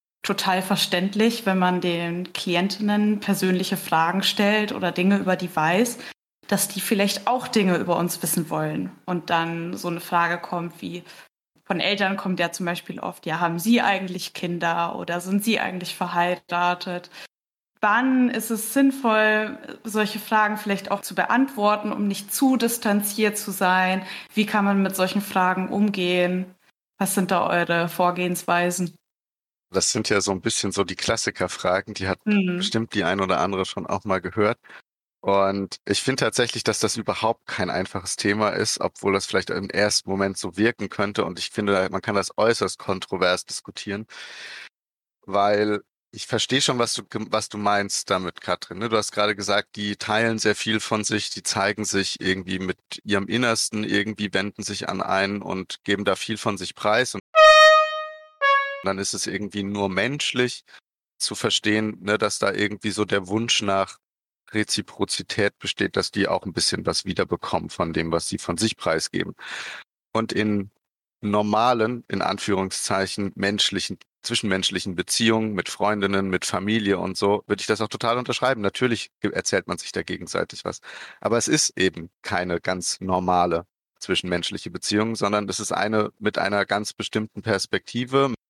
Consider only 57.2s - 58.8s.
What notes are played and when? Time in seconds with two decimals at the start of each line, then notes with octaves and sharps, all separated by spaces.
57.37 D#5
58.42 C#5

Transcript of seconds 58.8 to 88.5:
dann ist es irgendwie nur menschlich zu verstehen, ne, dass da irgendwie so der Wunsch nach Reziprozität besteht, dass die auch ein bisschen was wiederbekommen von dem, was sie von sich preisgeben. Und in normalen, in Anführungszeichen, menschlichen zwischenmenschlichen Beziehungen mit Freundinnen, mit Familie und so, würde ich das auch total unterschreiben. Natürlich erzählt man sich da gegenseitig was. Aber es ist eben keine ganz normale zwischenmenschliche Beziehung, sondern es ist eine mit einer ganz bestimmten Perspektive,